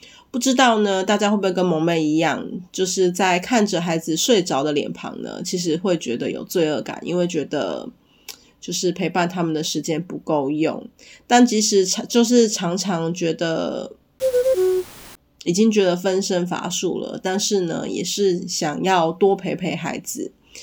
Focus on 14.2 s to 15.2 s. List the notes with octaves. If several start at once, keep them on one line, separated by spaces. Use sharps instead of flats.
C5
B4
C5
F#4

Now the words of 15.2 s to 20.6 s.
已经觉得分身乏术了，但是呢，也是想要多陪陪孩子。